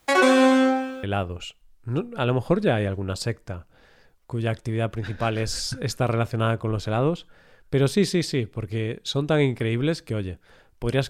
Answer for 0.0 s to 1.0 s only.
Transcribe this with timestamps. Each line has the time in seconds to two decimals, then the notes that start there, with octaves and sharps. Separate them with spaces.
0.09 C#4
0.15 F#4
0.22 C4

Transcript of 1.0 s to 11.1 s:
helados. a lo mejor ya hay alguna secta cuya actividad principal es está relacionada con los helados, pero sí, sí, sí, porque son tan increíbles que, oye, podrías